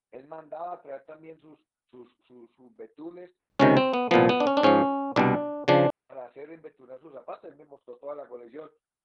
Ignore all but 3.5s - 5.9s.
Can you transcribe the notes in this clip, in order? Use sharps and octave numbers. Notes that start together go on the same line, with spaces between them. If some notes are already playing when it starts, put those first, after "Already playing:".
C#2 C3 D#3 C#4
C4
B3
C2 A#2 F3 B3
B3
D4
C#4
D4
G#2 F3 C#4
C2 B2 G3 D4
C#3 F3 D4